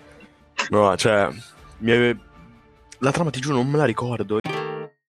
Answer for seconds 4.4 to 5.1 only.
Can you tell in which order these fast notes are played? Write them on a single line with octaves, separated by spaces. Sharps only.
D#3 G4 A3 A#3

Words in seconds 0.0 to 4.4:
No, cioè, ave- la trama ti giuro non me la ricordo.